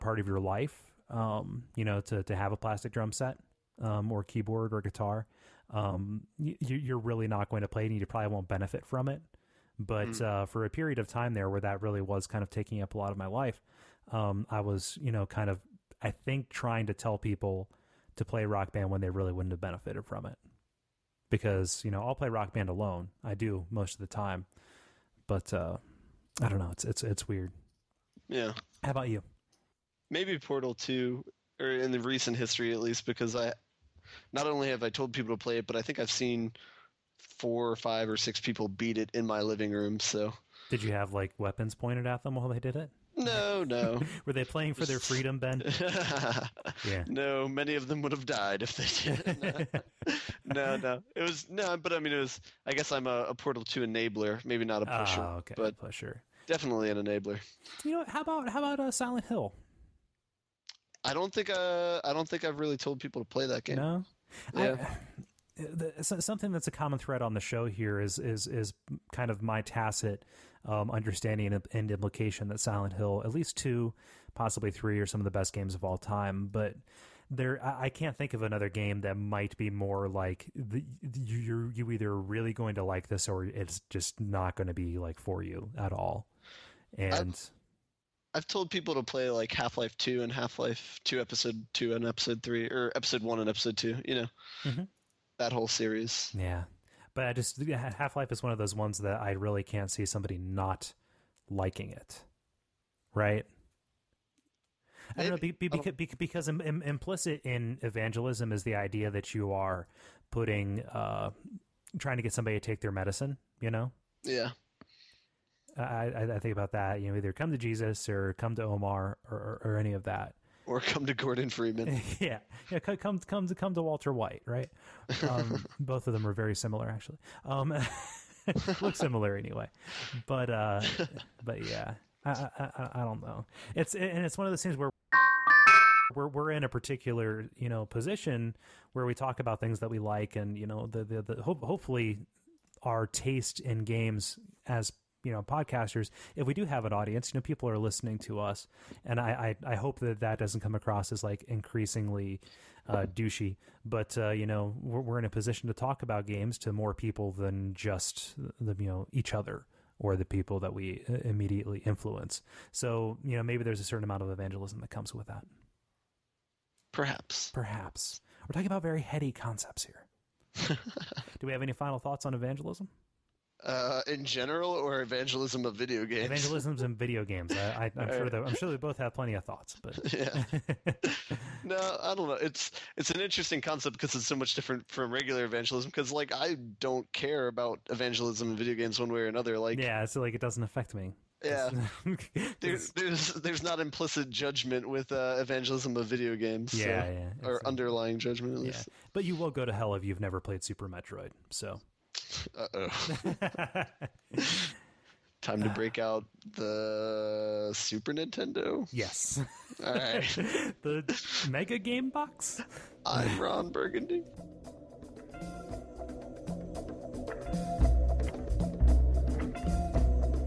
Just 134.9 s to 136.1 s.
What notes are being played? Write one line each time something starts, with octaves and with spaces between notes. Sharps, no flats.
C6 C#6 G6 A#6
D6 A6
E6 G6 C#7 D#7 E7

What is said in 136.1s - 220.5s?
we're we're in a particular you know position where we talk about things that we like and you know the the, the hope, hopefully our taste in games as you know podcasters if we do have an audience you know people are listening to us. And i i, I hope that that doesn't come across as like increasingly uh, douchey. But uh, you know we're, we're in a position to talk about games to more people than just the you know each other or the people that we uh, immediately influence. So you know maybe there's a certain amount of evangelism that comes with that. Perhaps. perhaps. We're talking about very heady concepts here. Do we have any final thoughts on evangelism Uh, in general, or evangelism of video games? evangelisms and video games. I, I, I'm sure that I'm sure they both have plenty of thoughts, but yeah. no, I don't know. It's it's an interesting concept because it's so much different from regular evangelism. Because like I don't care about evangelism in video games one way or another. Like yeah, so like it doesn't affect me. Yeah. there's there's there's not implicit judgment with uh, evangelism of video games. so- Yeah, yeah, Or underlying judgment at yeah, but you will go to hell if you've never played Super Metroid. So Uh oh. Time to break out the Super Nintendo. yes, All right. the Mega Game Box. I'm Ron Burgundy.